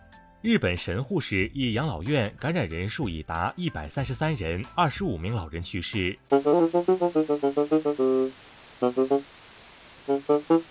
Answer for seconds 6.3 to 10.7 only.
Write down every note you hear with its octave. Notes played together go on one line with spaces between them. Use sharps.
C#3
D3
F3
E3
F3
F#3
F3
D#3
D3
C#3
D3
D#3
D3
C3
B2
C3
C#3
C#3
D3
E3